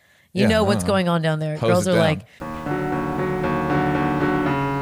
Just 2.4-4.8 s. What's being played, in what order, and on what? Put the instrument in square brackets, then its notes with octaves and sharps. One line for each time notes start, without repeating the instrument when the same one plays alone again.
[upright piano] D#2
D3 F#3
D#2
D3 F#3
D#2
D3 F#3
D#2
D3 F#3
C#3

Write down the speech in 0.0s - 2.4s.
You Yeah, know what's know. going on down there. Hose Girls are down. like